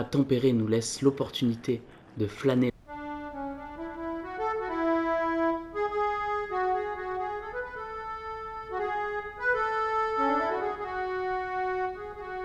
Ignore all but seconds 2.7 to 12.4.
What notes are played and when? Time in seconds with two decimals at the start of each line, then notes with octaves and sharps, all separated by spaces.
2.87 D4
3.32 C#4
3.55 D4
3.78 E4
3.86 D4
3.96 E4
4.23 F#4
4.39 A4
4.60 F#4
4.68 E4
5.75 G#4
5.90 G#4
6.51 F#4
6.73 G#4
6.96 F#4
7.19 G#4
7.42 A4
7.53 B4
7.64 B4
7.76 A4
8.71 F#4
8.78 G#4
9.39 B4
9.54 A4
10.18 C#4
10.28 D4
10.39 E4
10.50 F#4
10.60 G#4
10.79 G#4
10.83 F#4
11.96 G#4
12.16 G#4
12.19 F#4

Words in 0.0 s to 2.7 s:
tempéré nous laisse l'opportunité de flâner